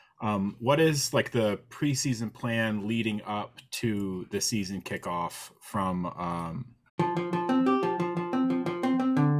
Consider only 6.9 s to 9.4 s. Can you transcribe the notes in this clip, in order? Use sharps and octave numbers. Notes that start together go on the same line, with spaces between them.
F3
F3
F3
C4
G4
F3
F3
F3
C4
F3
F3
C4
C4
D3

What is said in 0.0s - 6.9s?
Um, what is like the preseason plan leading up to the season kickoff from um,